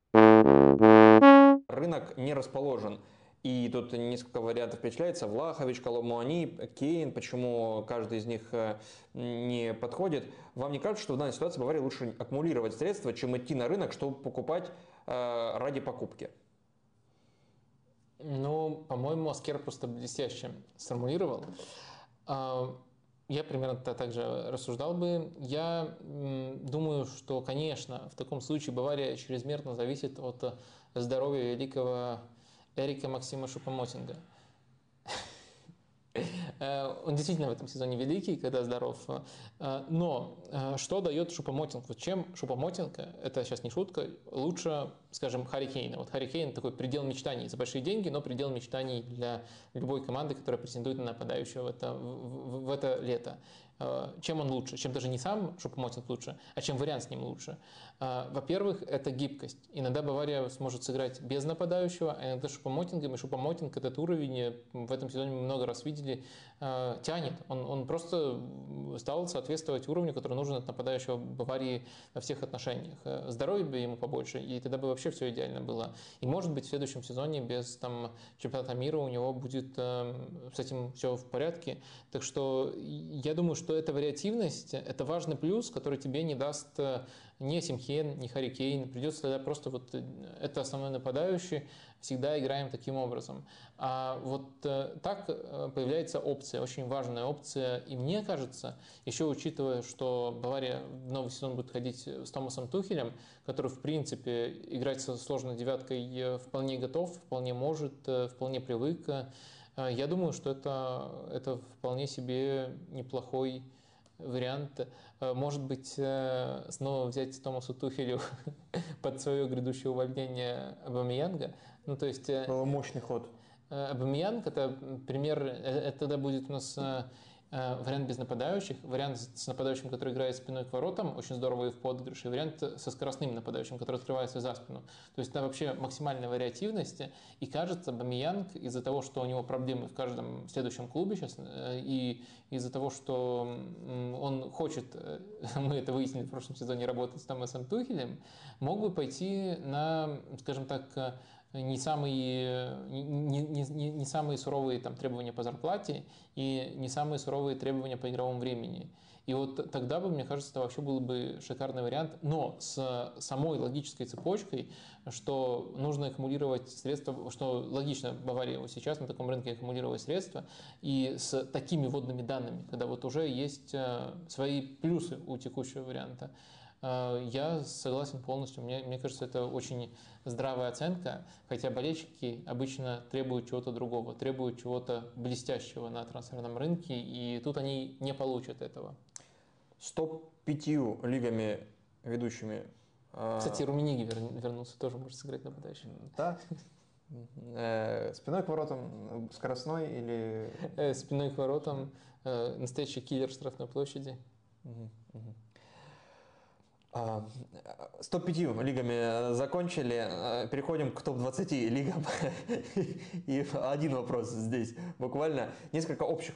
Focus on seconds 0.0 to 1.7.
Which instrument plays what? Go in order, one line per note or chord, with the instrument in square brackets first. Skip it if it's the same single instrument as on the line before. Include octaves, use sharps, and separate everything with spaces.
[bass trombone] A2
C#2
A2
C#4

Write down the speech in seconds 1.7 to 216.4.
рынок не расположен. И тут несколько вариантов впечатляется. Влахович, Коломуани, Кейн, почему каждый из них э, не подходит. Вам не кажется, что в данной ситуации Баварии лучше аккумулировать средства, чем идти на рынок, чтобы покупать э, ради покупки? Ну, по-моему, Аскер просто блестяще сформулировал. А, я примерно так же рассуждал бы. Я думаю, что, конечно, в таком случае Бавария чрезмерно зависит от здоровья великого Эрика Максима Шупомотинга. Э, он действительно в этом сезоне великий, когда здоров. Э, но э, что дает Шупомотинг? Вот чем Шупомотинг, это сейчас не шутка, лучше, скажем, Харри Кейна. Вот Харри Кейн такой предел мечтаний за большие деньги, но предел мечтаний для любой команды, которая претендует на нападающего в это, в, в это лето. Э, чем он лучше? Чем даже не сам Шупомотинг лучше, а чем вариант с ним лучше? Э, во-первых, это гибкость. Иногда Бавария сможет сыграть без нападающего, а иногда Шупомотингом. И Шупомотинг этот уровень, э, в этом сезоне мы много раз видели, тянет. Он, он просто стал соответствовать уровню, который нужен от нападающего Баварии во всех отношениях. Здоровье бы ему побольше, и тогда бы вообще все идеально было. И может быть в следующем сезоне без там, чемпионата мира у него будет с этим все в порядке. Так что я думаю, что что эта вариативность– это важный плюс, который тебе не даст э, ни Симхен, ни Харикейн. Придется тогда просто вот э, это основной нападающий, всегда играем таким образом. А вот э, так появляется опция, очень важная опция. И мне кажется, еще учитывая, что Бавария в новый сезон будет ходить с Томасом Тухелем, который, в принципе, играть со сложной девяткой вполне готов, вполне может, вполне привык, я думаю, что это, это вполне себе неплохой вариант. А, может быть, э, снова взять Томасу Тухелю под свое грядущее увольнение Абамиянга. Ну, то есть... Э, Был мощный ход. Э, Абамиянг– это пример, это тогда будет у нас Э, вариант без нападающих, вариант с нападающим, который играет спиной к воротам, очень здорово и в подыгрыше, и вариант со скоростным нападающим, который открывается за спину. То есть там вообще максимальная вариативность, и кажется, Бамиянг из-за того, что у него проблемы в каждом следующем клубе сейчас, э, и из-за того, что он хочет, э, мы это выяснили в прошлом сезоне, работать с Томасом Тухелем, мог бы пойти на, скажем так, не самые, не, не, не, не самые суровые там, требования по зарплате и не самые суровые требования по игровому времени. И вот тогда бы, мне кажется, это вообще был бы шикарный вариант, но с самой логической цепочкой, что нужно аккумулировать средства, что логично Бавария вот сейчас на таком рынке аккумулировать средства, и с такими водными данными, когда вот уже есть э, свои плюсы у текущего варианта. Э, я согласен полностью. Мне, мне кажется, это очень здравая оценка, хотя болельщики обычно требуют чего-то другого, требуют чего-то блестящего на трансферном рынке, и тут они не получат этого. С топ-5 лигами ведущими. Э, Кстати, Румениги вернулся, тоже может сыграть нападающий. Да. Э, спиной к воротам скоростной или... Спиной к воротам настоящий киллер штрафной площади. Угу, угу. 105 лигами закончили, переходим к топ-20 лигам. И один вопрос здесь буквально. Несколько общих